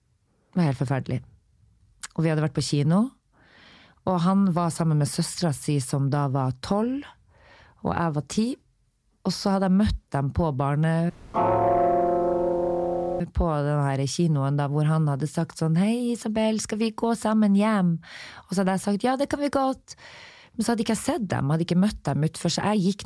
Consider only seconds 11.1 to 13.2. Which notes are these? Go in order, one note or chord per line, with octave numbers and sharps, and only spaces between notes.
A2 F3 F#3 C4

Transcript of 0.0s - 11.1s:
Det var helt forferdelig. Og vi hadde vært på kino. Og han var sammen med søstera si som da var tolv, og jeg var ti. Og så hadde jeg møtt dem på barne,